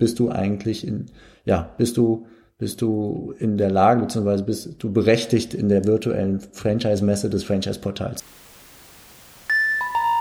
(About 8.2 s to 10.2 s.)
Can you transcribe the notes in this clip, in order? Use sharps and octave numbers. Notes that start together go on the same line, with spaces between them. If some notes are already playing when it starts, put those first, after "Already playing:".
A6
B5
A#5